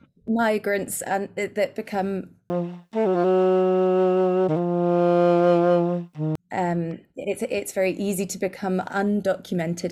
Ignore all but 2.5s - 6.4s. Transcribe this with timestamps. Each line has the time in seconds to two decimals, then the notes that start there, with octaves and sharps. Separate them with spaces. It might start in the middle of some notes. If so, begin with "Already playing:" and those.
Already playing: F3
2.95 A3
3.05 F#3
3.15 F3
3.24 F#3
4.48 D#3
4.56 F3
6.17 D#3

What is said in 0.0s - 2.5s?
migrants and that become